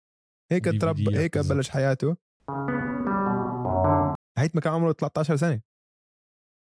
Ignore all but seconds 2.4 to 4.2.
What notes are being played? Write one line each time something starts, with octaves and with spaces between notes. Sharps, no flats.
C#3
B3
C#4
G3
B2
B2
F#2
D3